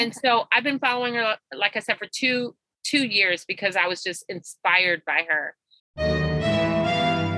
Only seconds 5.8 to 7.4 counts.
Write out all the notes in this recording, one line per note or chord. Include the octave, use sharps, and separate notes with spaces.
D#2 D3 F#3 D#5
A2 E3 G#3 E5
G2 E3 G3 B3 F5